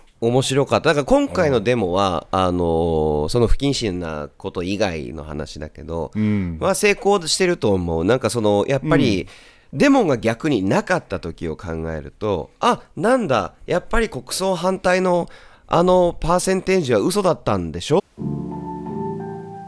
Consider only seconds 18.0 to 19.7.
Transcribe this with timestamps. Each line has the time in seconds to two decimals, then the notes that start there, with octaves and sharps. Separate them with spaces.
18.17 D2 D3 F3
18.51 A5
18.86 A2 E3 G3 A5
19.20 G5